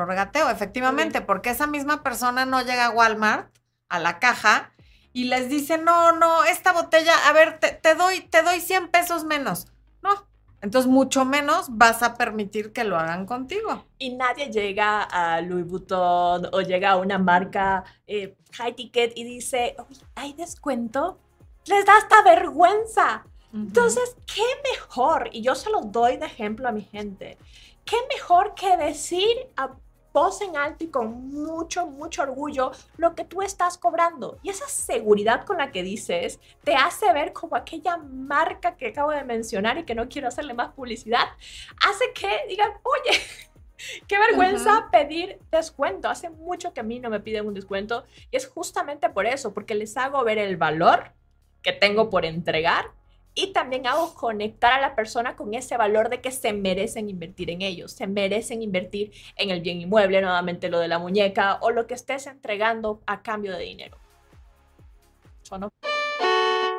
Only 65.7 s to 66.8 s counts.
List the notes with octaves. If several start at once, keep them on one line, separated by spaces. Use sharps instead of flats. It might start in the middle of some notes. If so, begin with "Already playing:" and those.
D5
F#4 A4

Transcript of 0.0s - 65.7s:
regateo. Efectivamente, porque esa misma persona no llega a Walmart, a la caja, y les dice, no, no, esta botella, a ver, te, te doy, te doy 100 pesos menos. No, entonces mucho menos vas a permitir que lo hagan contigo. Y nadie llega a Louis Vuitton o llega a una marca eh, high ticket y dice, "Oye, ¿hay descuento? Les da hasta vergüenza. Entonces, ¿qué mejor? Y yo se lo doy de ejemplo a mi gente. ¿Qué mejor que decir a voz en alto y con mucho, mucho orgullo lo que tú estás cobrando? Y esa seguridad con la que dices te hace ver como aquella marca que acabo de mencionar y que no quiero hacerle más publicidad, hace que digan, oye, Qué vergüenza pedir descuento. Hace mucho que a mí no me piden un descuento y es justamente por eso, porque les hago ver el valor que tengo por entregar y también hago conectar a la persona con ese valor de que se merecen invertir en ellos, se merecen invertir en el bien inmueble, nuevamente lo de la muñeca o lo que estés entregando a cambio de dinero. Sonó